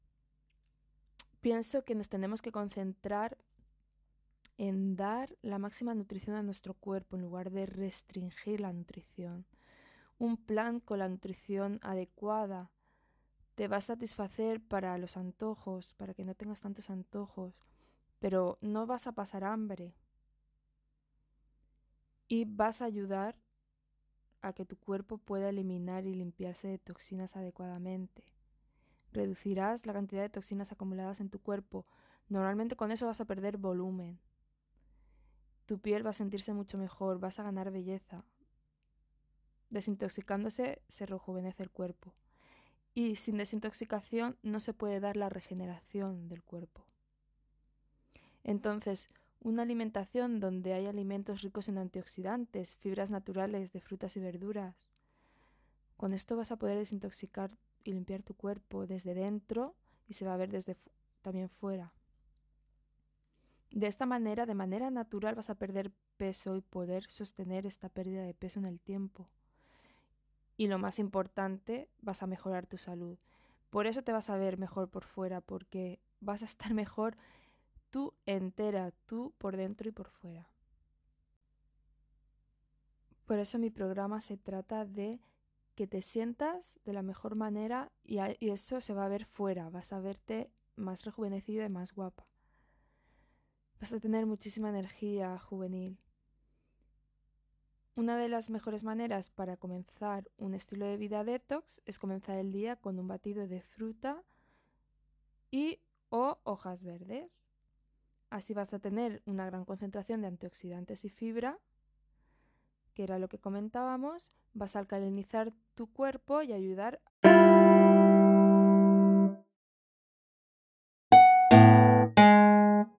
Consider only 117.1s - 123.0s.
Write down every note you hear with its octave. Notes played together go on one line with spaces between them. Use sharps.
G3 E4 F4
F#5
A2 B3
G#3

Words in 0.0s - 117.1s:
Pienso que nos tenemos que concentrar en dar la máxima nutrición a nuestro cuerpo en lugar de restringir la nutrición. Un plan con la nutrición adecuada te va a satisfacer para los antojos, para que no tengas tantos antojos, pero no vas a pasar hambre. Y vas a ayudar a que tu cuerpo pueda eliminar y limpiarse de toxinas adecuadamente. Reducirás la cantidad de toxinas acumuladas en tu cuerpo. Normalmente con eso vas a perder volumen. Tu piel va a sentirse mucho mejor, vas a ganar belleza. Desintoxicándose se rejuvenece el cuerpo. Y sin desintoxicación no se puede dar la regeneración del cuerpo. Entonces, una alimentación donde hay alimentos ricos en antioxidantes, fibras naturales de frutas y verduras. Con esto vas a poder desintoxicar y limpiar tu cuerpo desde dentro y se va a ver desde también fuera. De esta manera, de manera natural, vas a perder peso y poder sostener esta pérdida de peso en el tiempo. Y lo más importante, vas a mejorar tu salud. Por eso te vas a ver mejor por fuera, porque vas a estar mejor tú entera, tú por dentro y por fuera. Por eso mi programa se trata de que te sientas de la mejor manera y, eso se va a ver fuera, vas a verte más rejuvenecida y más guapa. Vas a tener muchísima energía juvenil. Una de las mejores maneras para comenzar un estilo de vida detox es comenzar el día con un batido de fruta y o hojas verdes. Así vas a tener una gran concentración de antioxidantes y fibra, que era lo que comentábamos, vas a alcalinizar tu cuerpo y ayudar